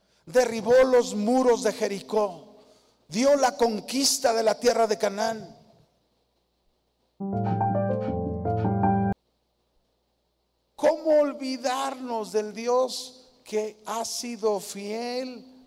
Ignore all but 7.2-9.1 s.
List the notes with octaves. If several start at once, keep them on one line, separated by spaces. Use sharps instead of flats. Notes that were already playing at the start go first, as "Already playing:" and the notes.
Already playing: G3
A2 F5
G3 G5
G5
G3 D5
A3 C5
F2
F2
A2 F5
G3 G5
G3 G5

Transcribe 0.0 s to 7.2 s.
Derribó los muros de Jericó. Dio la conquista de la tierra de Canaán.